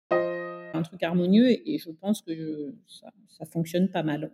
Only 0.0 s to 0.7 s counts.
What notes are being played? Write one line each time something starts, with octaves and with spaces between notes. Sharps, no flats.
F3 C5 D#5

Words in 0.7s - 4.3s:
un truc harmonieux et, je pense que ça, fonctionne pas mal.